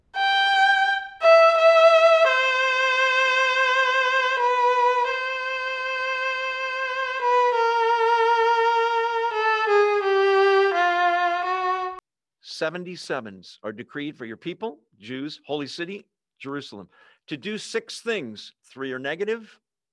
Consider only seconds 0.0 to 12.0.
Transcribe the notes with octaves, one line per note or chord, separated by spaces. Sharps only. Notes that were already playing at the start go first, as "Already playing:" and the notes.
G5
E5
E5
C5
B4
C5
B4
A#4
A4
G#4
G4
F4
F#4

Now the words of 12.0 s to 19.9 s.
77s are decreed for your people, Jews, holy city, Jerusalem, to do six things. Three are negative,